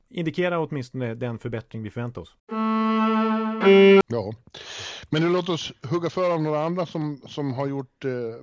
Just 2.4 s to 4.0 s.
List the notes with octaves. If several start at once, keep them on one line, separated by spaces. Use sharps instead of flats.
A3
G3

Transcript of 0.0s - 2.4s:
Indikerar åtminstone den förbättring vi förväntar oss.